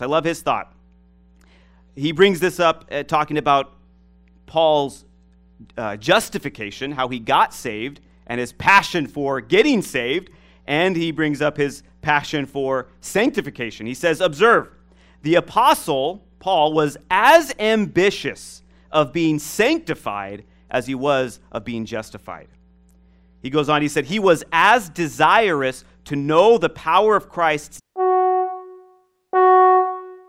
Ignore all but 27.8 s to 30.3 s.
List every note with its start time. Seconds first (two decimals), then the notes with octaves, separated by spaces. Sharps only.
27.98 F#4
29.34 F#4